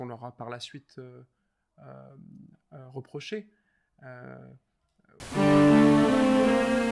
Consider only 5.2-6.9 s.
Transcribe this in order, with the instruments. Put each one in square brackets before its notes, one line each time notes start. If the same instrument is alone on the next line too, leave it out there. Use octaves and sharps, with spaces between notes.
[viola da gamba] D3 [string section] G3
[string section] A3
[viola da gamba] C4
[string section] A#3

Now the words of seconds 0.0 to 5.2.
leur a par la suite reproché.